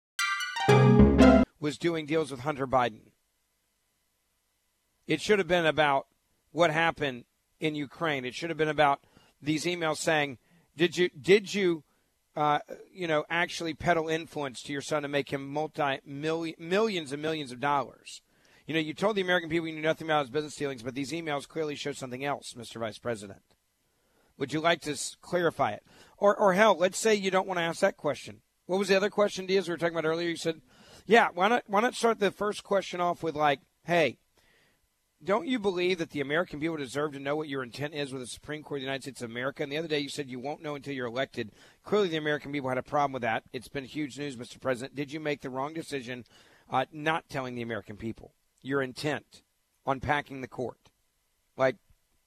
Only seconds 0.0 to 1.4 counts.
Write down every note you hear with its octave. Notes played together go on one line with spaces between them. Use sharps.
D6 F6 G6 B6 C7
F#6
G5 A#5
C3 G3 A#3 G#4 D6
C#2 G#3
G#3 B3 C4 C5 E5 F5